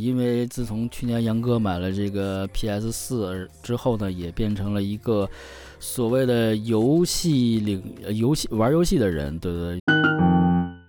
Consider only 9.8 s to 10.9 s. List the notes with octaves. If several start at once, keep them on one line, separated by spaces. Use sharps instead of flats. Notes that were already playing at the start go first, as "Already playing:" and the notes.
D#3 F#6
D#3 F6
F2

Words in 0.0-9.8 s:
因为自从去年杨哥买了这个 PS 四之后呢，也变成了一个 所谓的游戏领游戏玩游戏的人，对不对？